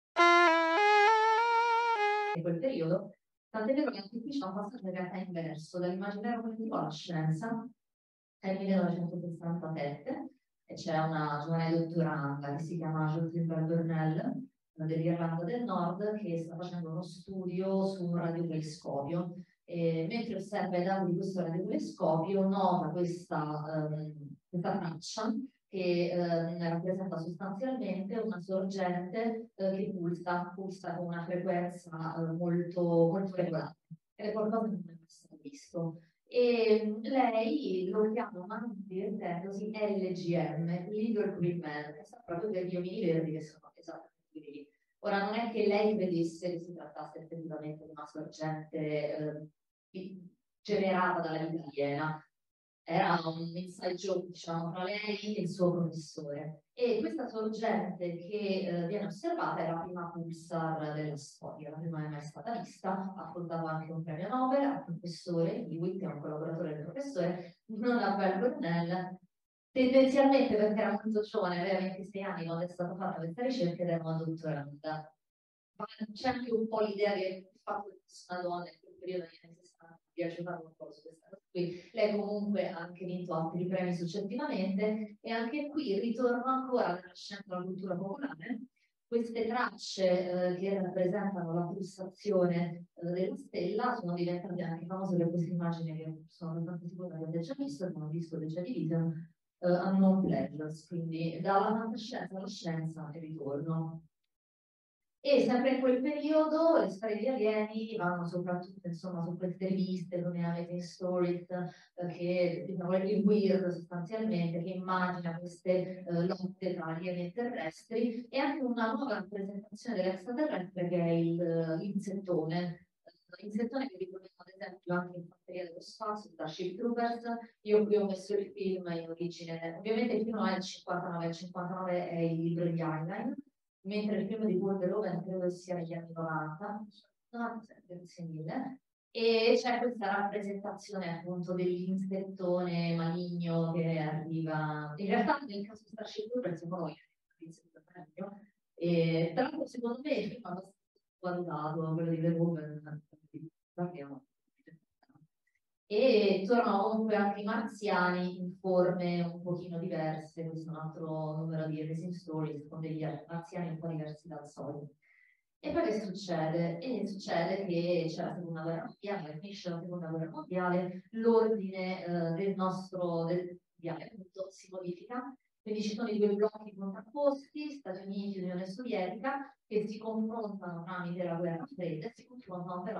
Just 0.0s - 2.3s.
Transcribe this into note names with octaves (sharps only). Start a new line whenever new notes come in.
F4
E4
G#4
A4
A#4
G#4